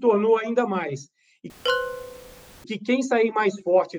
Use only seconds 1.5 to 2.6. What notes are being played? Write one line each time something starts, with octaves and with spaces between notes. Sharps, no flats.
B4 C5 C6 F#6